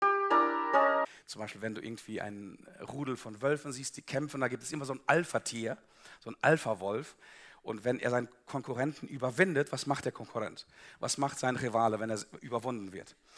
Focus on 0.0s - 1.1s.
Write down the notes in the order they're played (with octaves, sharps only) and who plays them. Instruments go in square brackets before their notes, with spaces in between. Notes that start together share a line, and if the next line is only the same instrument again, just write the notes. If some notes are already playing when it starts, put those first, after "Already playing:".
[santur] G4
D4 E4 A#4 A#5
C#4 A#4 D#5 A5